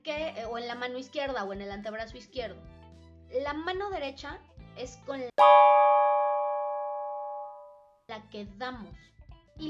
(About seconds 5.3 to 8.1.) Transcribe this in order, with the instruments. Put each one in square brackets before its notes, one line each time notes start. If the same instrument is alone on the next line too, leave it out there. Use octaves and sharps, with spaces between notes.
[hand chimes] D5 G#5 B5 C#6 D#6